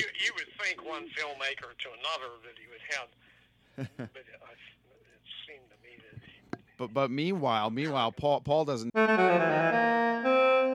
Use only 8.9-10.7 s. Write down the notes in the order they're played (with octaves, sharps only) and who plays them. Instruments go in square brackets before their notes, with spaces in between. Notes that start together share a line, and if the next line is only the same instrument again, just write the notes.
[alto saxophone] A3
A3
F#3
F3
E3
D#3
E3
A#3
C4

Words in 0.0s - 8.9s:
You, you would think one filmmaker to another that he would have, but I, it seemed to me that he, But but meanwhile, meanwhile, Paul Paul doesn't